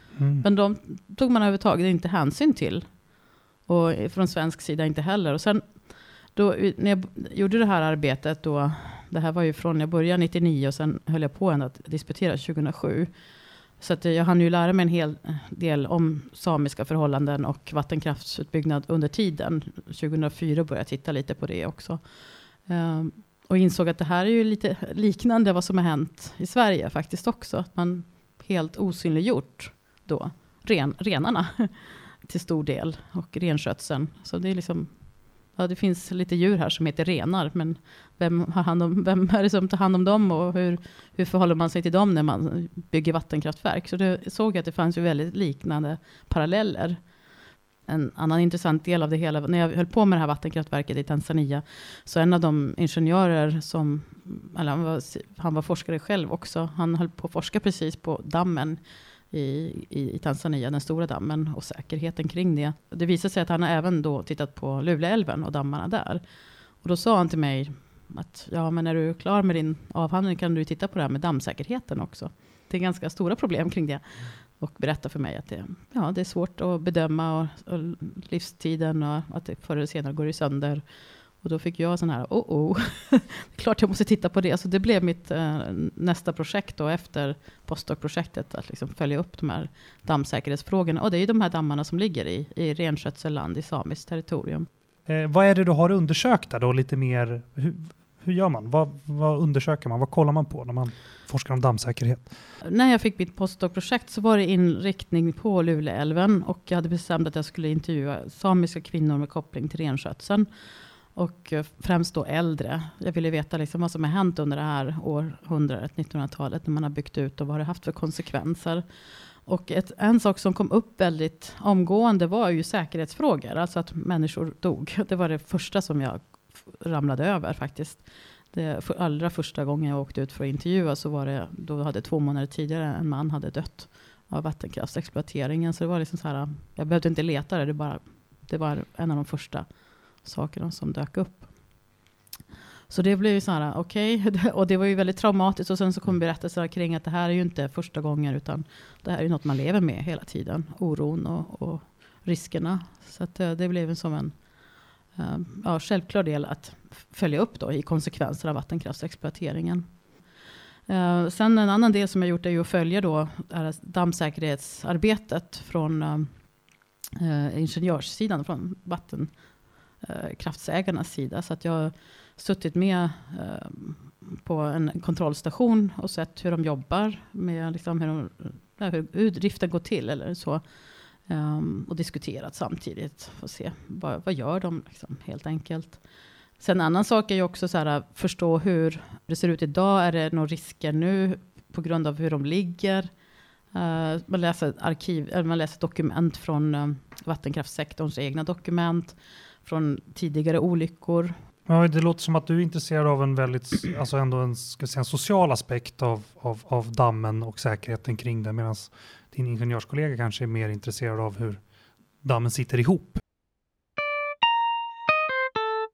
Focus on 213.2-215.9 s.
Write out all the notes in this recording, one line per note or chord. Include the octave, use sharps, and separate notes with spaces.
D5
A#5
D#5
C5
A4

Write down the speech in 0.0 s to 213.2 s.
Mm. Men de tog man överhuvudtaget inte hänsyn till. Och från svensk sida inte heller. Och sen då, när jag gjorde det här arbetet då, det här var ju från, jag började 99 och sen höll jag på att disputera 2007. Så att jag hann ju lära mig en hel eh, del om samiska förhållanden och vattenkraftsutbyggnad under tiden. 2004 började jag titta lite på det också. Um, och insåg att det här är ju lite liknande vad som har hänt i Sverige faktiskt också. Att man helt osynliggjort då ren, renarna till stor del och renskötseln. Så det är liksom Ja, det finns lite djur här som heter renar, men vem, har hand om, vem är det som tar hand om dem och hur, hur förhåller man sig till dem när man bygger vattenkraftverk? Så det såg jag att det fanns ju väldigt liknande paralleller. En annan intressant del av det hela, när jag höll på med det här vattenkraftverket i Tanzania, så en av de ingenjörer som, eller han var, han var forskare själv också, han höll på att forska precis på dammen i, i, Tanzania, den stora dammen och säkerheten kring det. Det visade sig att han även då tittat på Luleälven och dammarna där. Och då sa han till mig att ja, men är du klar med din avhandling kan du titta på det här med dammsäkerheten också. Det är ganska stora problem kring det. Och berätta för mig att det, ja, det är svårt att bedöma och, och livstiden och att det förr eller senare går det sönder. Och då fick jag sån här, oh oh, klart jag måste titta på det. Så det blev mitt eh, nästa projekt då efter postdoc-projektet, att liksom följa upp de här dammsäkerhetsfrågorna. Och det är ju de här dammarna som ligger i, i renskötselland i samiskt territorium. Eh, vad är det du har undersökt där då lite mer? Hur, hur gör man? Vad, vad undersöker man? Vad kollar man på när man forskar om dammsäkerhet? När jag fick mitt postdoc-projekt så var det inriktning på Luleälven och jag hade bestämt att jag skulle intervjua samiska kvinnor med koppling till renskötseln. Och eh, främst då äldre. Jag ville veta liksom vad som har hänt under det här århundradet, 1900-talet, när man har byggt ut och vad det haft för konsekvenser. Och ett, en sak som kom upp väldigt omgående var ju säkerhetsfrågor, alltså att människor dog. Det var det första som jag ramlade över faktiskt. Det för allra första gången jag åkte ut för att intervjua så var det, då hade två månader tidigare en man hade dött av vattenkraftsexploateringen. Så det var liksom så här, jag behövde inte leta det, det, bara, det var en av de första sakerna som dök upp. Så det blev ju så här, okej, okay. och det var ju väldigt traumatiskt. Och sen så kom berättelser kring att det här är ju inte första gången, utan det här är ju något man lever med hela tiden. Oron och, och riskerna. Så att eh, det, blev det blev som en eh, ja, självklar del att följa upp då i konsekvenser av vattenkraftsexploateringen. Uh, sen en annan del som jag gjort är ju att följa då dammsäkerhetsarbetet från uh, ingenjörssidan, från vatten... Eh, kraftsägarnas sida. Så att jag suttit med eh, på en kontrollstation och sett hur de jobbar med liksom hur, de, hur, hur driften går till eller så. Um, och diskuterat samtidigt för att se vad, vad gör de liksom, helt enkelt. Sen en annan sak är ju också så här, förstå hur det ser ut idag. Är det några risker nu på grund av hur de ligger? Uh, man, läser arkiv, eller man läser dokument från uh, vattenkraftssektorns egna dokument. Från tidigare olyckor. Ja, det låter som att du är intresserad av en väldigt, alltså ändå en, ska säga, en social aspekt av, av, av dammen och säkerheten kring den, medan din ingenjörskollega kanske är mer intresserad av hur dammen sitter ihop.